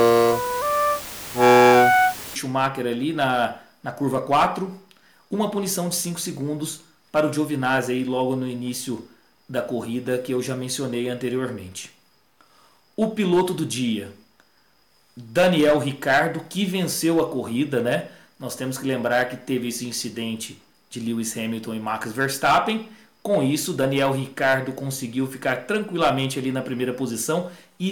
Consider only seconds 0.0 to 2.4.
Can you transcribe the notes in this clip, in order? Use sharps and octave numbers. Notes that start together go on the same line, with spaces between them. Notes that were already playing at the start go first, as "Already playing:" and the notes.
Already playing: A#2
B4
D5
B2 G#5
F#5